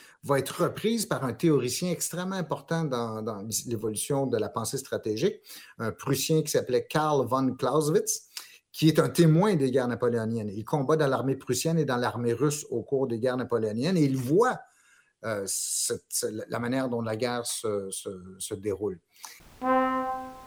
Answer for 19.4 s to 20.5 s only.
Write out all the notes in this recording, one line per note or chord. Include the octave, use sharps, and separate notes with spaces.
C4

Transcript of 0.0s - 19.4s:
va être reprise par un théoricien extrêmement important dans, l'évolution de la pensée stratégique, un Prussien qui s'appelait Karl von Clausewitz, qui est un témoin des guerres napoléoniennes. Il combat dans l'armée prussienne et dans l'armée russe au cours des guerres napoléoniennes et il voit la manière dont la guerre se, déroule.